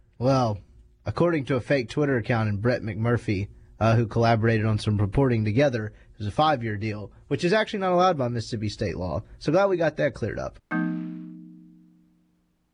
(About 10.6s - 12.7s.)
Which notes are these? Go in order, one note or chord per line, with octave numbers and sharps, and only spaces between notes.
F3 A3 B3 D#4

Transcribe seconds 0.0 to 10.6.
Well, according to a fake Twitter account and Brett McMurphy, uh, who collaborated on some reporting together, it was a five-year deal, which is actually not allowed by Mississippi state law. So glad we got that cleared up.